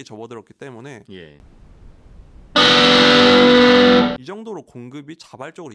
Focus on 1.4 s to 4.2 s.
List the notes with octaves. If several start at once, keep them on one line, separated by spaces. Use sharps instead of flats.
B3 D4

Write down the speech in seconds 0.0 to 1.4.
접어들었기 때문에 예.